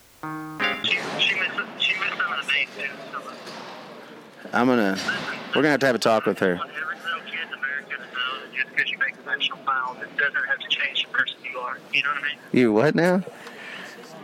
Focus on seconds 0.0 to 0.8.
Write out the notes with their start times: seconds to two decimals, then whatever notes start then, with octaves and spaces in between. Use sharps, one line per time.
0.23 D#3
0.60 G#3 C4 D4 G4 C#5 F5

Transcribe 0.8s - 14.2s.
She, she missed she missed some of the main too. So, I'm gonna. We're gonna have to have a talk with her. I want every real kid in America to know that just because you make the national finals, it doesn't have to change the person you are. You know what I mean? You what now?